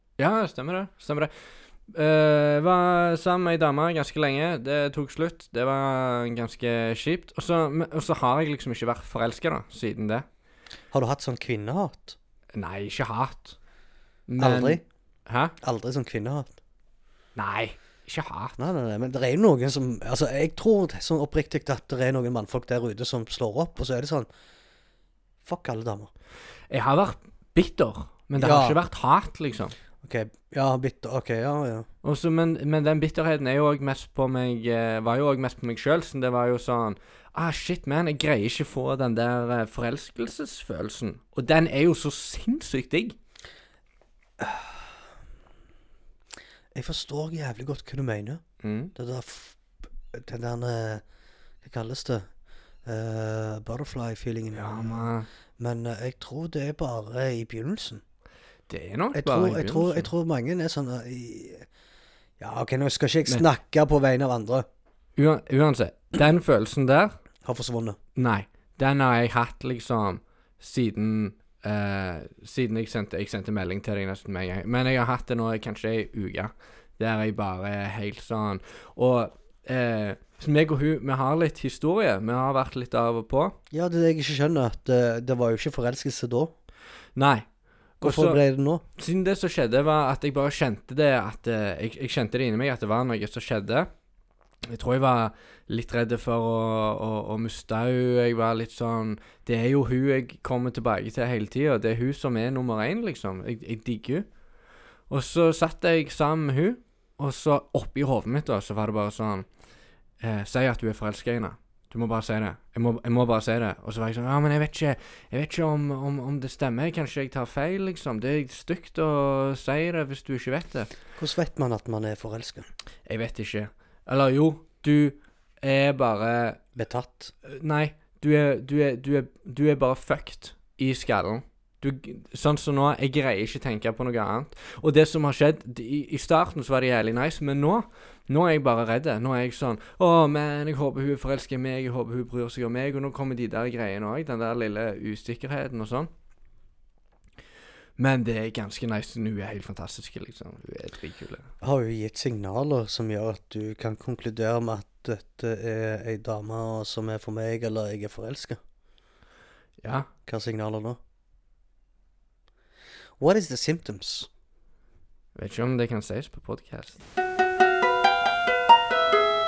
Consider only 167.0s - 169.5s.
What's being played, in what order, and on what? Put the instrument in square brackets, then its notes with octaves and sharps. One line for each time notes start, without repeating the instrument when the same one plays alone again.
[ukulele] F#4
F#4
[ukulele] F#4 [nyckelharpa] F5
[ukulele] B4
G5
G5
B4
A#5
[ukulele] B4 [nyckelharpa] E5
[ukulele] G#4